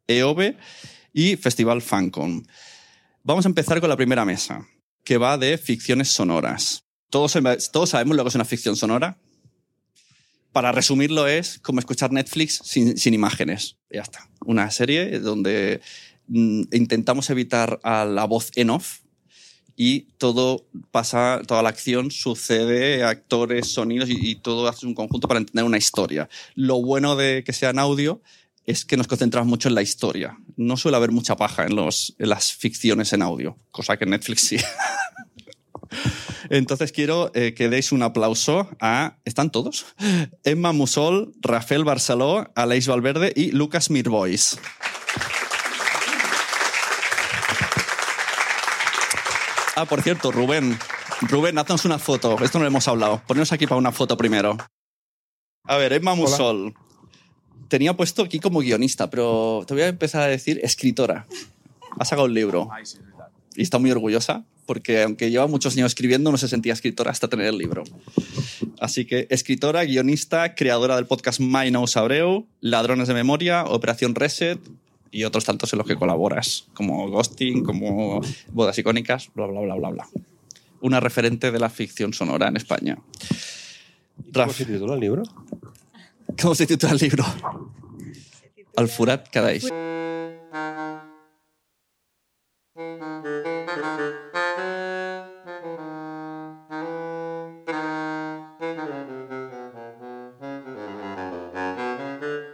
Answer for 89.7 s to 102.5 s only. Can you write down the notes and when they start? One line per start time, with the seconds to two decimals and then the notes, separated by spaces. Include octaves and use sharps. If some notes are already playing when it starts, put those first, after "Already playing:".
Already playing: E3
90.53 D#3
90.75 D#3
92.77 E3
93.01 D#3
93.23 D3
93.44 E3
93.67 F3
93.76 D3
93.82 D#3
93.98 D3
94.35 F3
94.57 F#3
95.46 F3
95.63 E3
95.77 D#3
96.71 D#3
96.82 E3
97.67 E3
97.72 D#3
98.61 E3
98.77 D#3
98.85 D3
98.91 C#3
99.07 C3
99.30 C3
99.51 B2
99.74 A#2
99.96 B2
100.41 C#3
100.64 C3
100.75 G#2
100.87 G2
100.95 G#2
101.02 G2
101.16 F#2
101.31 F2
101.54 F#2
101.77 B2
101.98 C#3
102.21 D3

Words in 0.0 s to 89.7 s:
EOB y Festival Fancon. Vamos a empezar con la primera mesa, que va de ficciones sonoras. ¿Todos, todos sabemos lo que es una ficción sonora? Para resumirlo es como escuchar Netflix sin, sin imágenes. Ya está. Una serie donde mm, intentamos evitar a la voz en off, y todo pasa, toda la acción sucede, actores, sonidos y, todo hace un conjunto para entender una historia. Lo bueno de que sea en audio es que nos concentramos mucho en la historia. No suele haber mucha paja en, los, en las ficciones en audio, cosa que en Netflix sí. Entonces quiero eh, que deis un aplauso a... ¿Están todos? Emma Musol, Rafael Barceló, Aleix Valverde y Lucas Mirbois. Ah, por cierto, Rubén. Rubén, haznos una foto. Esto no lo hemos hablado. Poneros aquí para una foto primero. A ver, Emma Musol. Tenía puesto aquí como guionista, pero te voy a empezar a decir escritora. Ha sacado un libro. Y está muy orgullosa, porque aunque lleva muchos años escribiendo, no se sentía escritora hasta tener el libro. Así que escritora, guionista, creadora del podcast My Knows Abreu, Ladrones de Memoria, Operación Reset, y otros tantos en los que colaboras, como Ghosting, como Bodas Icónicas, bla, bla, bla, bla, bla. Una referente de la ficción sonora en España. ¿Cómo se titula el libro? ¿Cómo se titula el libro? Kadeixos.